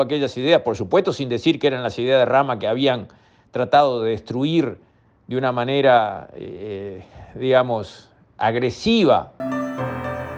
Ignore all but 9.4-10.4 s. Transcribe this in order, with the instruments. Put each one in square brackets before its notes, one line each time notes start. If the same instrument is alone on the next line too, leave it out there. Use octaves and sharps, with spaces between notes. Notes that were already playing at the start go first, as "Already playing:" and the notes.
Already playing: [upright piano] C2 C3 D5 E5
D5
E1 E2 B2 C5
D5